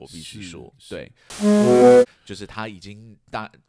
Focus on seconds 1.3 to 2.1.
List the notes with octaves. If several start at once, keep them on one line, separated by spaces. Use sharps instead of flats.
G#3
B2
B3